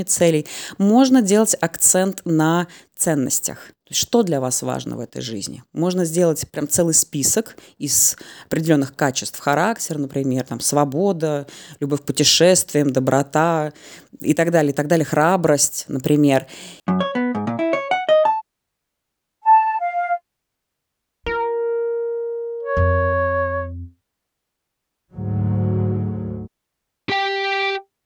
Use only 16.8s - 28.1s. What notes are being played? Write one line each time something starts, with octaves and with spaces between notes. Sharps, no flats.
F#2
C#5
B3
G#2
A#2
E4
C#5
F#5
D#5
A5
A5
F5
F4 A#4
C#5
F2
D2 G#2 F#3
G4 G5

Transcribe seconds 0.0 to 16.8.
целей, можно делать акцент на ценностях. Что для вас важно в этой жизни? Можно сделать прям целый список из определенных качеств характера, например, там, свобода, любовь к путешествиям, доброта и так далее, и так далее, храбрость, например.